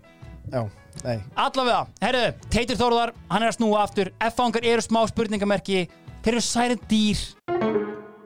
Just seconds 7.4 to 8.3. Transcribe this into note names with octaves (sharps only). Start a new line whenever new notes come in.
F4
F#4
A3
D#4
G#3